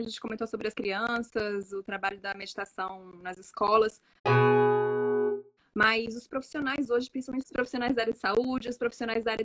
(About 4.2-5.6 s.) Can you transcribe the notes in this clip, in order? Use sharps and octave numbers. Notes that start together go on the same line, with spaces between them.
B2 G#4